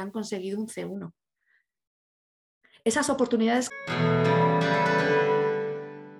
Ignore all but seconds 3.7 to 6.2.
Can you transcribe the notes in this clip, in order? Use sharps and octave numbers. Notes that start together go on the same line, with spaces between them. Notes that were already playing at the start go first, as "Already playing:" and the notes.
Already playing: C#5
E2 B2 A3
E2 C#3 G3
E2 C#3 G3 B4
A4
B4
D3 G3 B4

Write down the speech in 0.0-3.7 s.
han conseguido un C1. Esas oportunidades